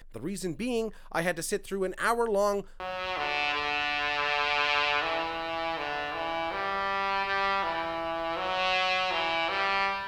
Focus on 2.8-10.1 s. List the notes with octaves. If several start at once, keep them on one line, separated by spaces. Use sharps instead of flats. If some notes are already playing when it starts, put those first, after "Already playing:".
Already playing: F#3
D3
D3
E3
D3
E3
G3
G3
E3
F#3
E3
G3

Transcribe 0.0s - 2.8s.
The reason being, I had to sit through an hour long,